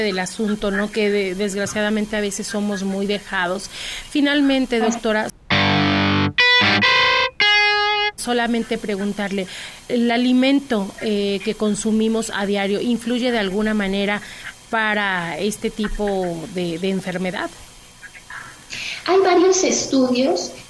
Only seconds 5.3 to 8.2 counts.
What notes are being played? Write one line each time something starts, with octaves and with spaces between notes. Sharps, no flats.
G2 D3
B4
G#2 G3
B4 C5
G#4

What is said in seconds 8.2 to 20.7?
solamente preguntarle, ¿el alimento eh, que consumimos a diario influye de alguna manera para este tipo de, de enfermedad? Hay varios estudios